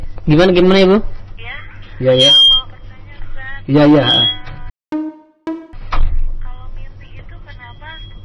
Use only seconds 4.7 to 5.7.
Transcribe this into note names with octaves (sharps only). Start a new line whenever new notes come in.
D#4
E4